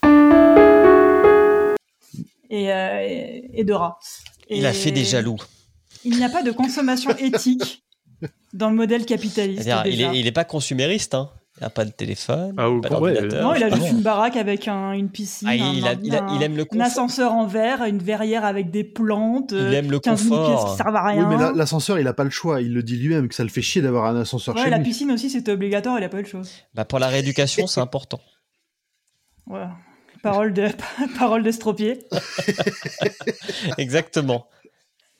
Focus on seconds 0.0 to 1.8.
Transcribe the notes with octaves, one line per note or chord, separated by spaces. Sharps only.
D4
E4
G#4
F#4
G#4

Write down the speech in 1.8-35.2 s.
et, euh, et, et de rat. Il a fait des jaloux. Il n'y a pas de consommation éthique dans le modèle capitaliste. Il déjà. est, il est pas consumériste. Hein. Il n'a pas de téléphone, Ah, ouais. Non, il a Ah juste bon. une baraque avec un- une piscine, Ah, un, il, a- il a- un- il aime le un confort. ascenseur en verre, une verrière avec des plantes, Il euh, aime le 15 000 pièces confort. qui servent à rien. Oui, mais la- l'ascenseur, il a pas le choix. Il le dit lui-même que ça le fait chier d'avoir un ascenseur Ouais, chez la lui. piscine aussi, c'était obligatoire, il a pas eu le choix. Bah, pour la rééducation, c'est important. Voilà. Parole de parole d'estropié. Exactement.